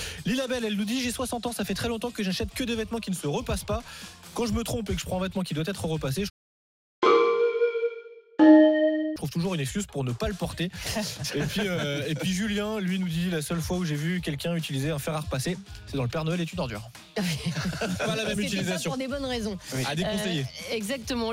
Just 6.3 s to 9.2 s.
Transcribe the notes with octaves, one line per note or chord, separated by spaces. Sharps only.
F#4 G#4 A#4
D#4 D#5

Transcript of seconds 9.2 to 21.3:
trouve toujours une excuse pour ne pas le porter. Et puis, euh, et puis Julien, lui, nous dit La seule fois où j'ai vu quelqu'un utiliser un fer à repasser, c'est dans le Père Noël est une ordure. pas la même utilisation. pour des bonnes raisons. À déconseiller. Euh, exactement.